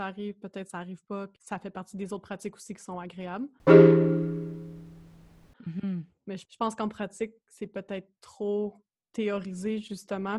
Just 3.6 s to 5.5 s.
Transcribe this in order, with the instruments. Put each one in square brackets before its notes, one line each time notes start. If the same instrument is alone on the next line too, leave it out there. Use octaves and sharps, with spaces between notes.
[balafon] E3 D4 E4 G4 G#4 D#5